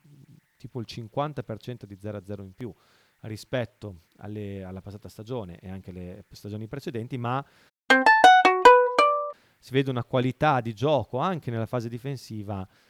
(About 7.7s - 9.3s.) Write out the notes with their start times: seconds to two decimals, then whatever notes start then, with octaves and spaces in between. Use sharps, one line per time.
7.90 C4
8.06 A5
8.24 F#5
8.45 F#4
8.65 B4
8.98 D5